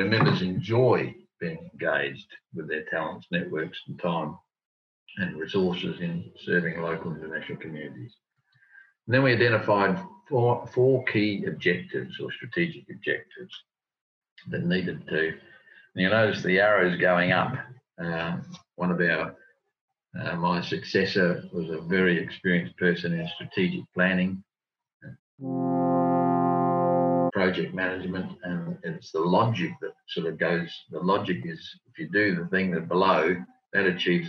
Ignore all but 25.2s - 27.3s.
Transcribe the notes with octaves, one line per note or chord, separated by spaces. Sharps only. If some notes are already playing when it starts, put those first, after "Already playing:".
C3 F3 C4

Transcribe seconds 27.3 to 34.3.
project management, and it's the logic that sort of goes. The logic is if you do the thing that below, that achieves